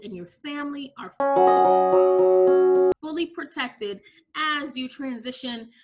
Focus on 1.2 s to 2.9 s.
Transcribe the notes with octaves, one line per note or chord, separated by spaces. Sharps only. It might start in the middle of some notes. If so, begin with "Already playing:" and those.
Already playing: C#4 G#5 C#6
F#3 F#5
D#5
F#5
F#3
F#3
F#3
C#4
C#4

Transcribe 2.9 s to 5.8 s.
fully protected as you transition